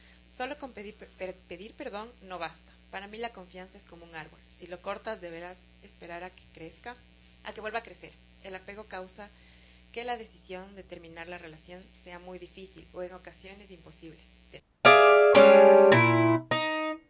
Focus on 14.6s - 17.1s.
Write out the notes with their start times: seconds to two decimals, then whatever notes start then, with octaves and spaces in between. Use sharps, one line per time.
14.85 G#4 D5 E5 F5
15.34 G3 G#3 C#4 D4
15.92 A#2 E4
16.51 D#4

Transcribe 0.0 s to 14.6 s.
Solo con pedir, pedir perdón no basta. Para mí la confianza es como un árbol. Si lo cortas deberás esperar a que crezca, a que vuelva a crecer. El apego causa que la decisión de terminar la relación sea muy difícil o en ocasiones imposibles de